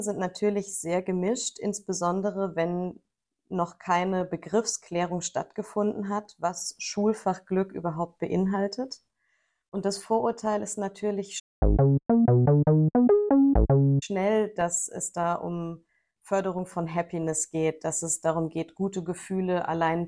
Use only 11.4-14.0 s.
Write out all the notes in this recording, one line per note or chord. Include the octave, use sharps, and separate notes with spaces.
G#1
C#3
A#3
B2
D3
D#3
B3
G#4
C#4
A1
C#3